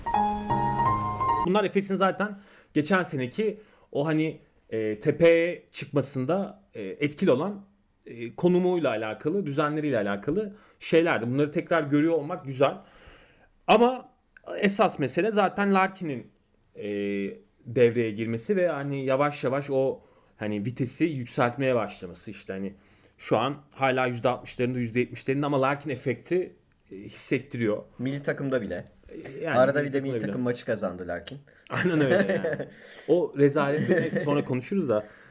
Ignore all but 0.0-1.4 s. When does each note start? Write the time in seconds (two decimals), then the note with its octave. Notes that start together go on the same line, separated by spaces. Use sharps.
0.06 A#5
0.14 G#3 G#5
0.50 C2 A#5
0.79 A#5
0.85 G#2 C6
1.20 C6
1.29 A#5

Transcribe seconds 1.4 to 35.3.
Bunlar Efes'in zaten geçen seneki o hani e, tepeye çıkmasında e, etkili olan e, konumuyla alakalı, düzenleriyle alakalı şeylerdi. Bunları tekrar görüyor olmak güzel. Ama esas mesele zaten Larkin'in e, devreye girmesi ve hani yavaş yavaş o hani vitesi yükseltmeye başlaması işte hani şu an hala %60'larında %70'lerinde ama Larkin efekti e, hissettiriyor. Milli takımda bile. E, Yani Arada bir de milli takım bile. maçı kazandı Larkin. Aynen öyle yani. o rezaleti sonra konuşuruz da.